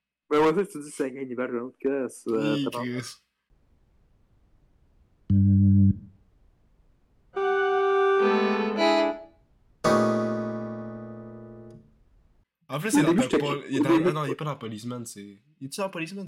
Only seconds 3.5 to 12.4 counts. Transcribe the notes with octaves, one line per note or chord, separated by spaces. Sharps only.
G2
G4 F#5
G#3 A3 B3 A4
D4 E4 G#4
A#2 A3 B3 C#4 D#4 G4